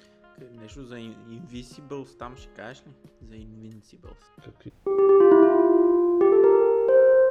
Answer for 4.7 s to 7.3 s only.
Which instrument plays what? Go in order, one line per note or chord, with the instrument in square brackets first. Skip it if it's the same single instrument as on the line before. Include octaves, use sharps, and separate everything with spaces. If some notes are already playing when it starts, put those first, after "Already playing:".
[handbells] G4
G4
G4
F4
E4
F4
G4
A4
A#4
C5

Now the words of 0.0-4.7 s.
Нещо за Invisibles там ще кажеш ли? За Invincibles. Какви